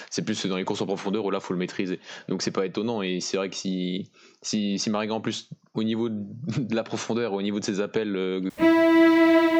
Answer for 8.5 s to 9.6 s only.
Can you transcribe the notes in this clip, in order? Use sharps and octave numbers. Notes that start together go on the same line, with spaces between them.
E4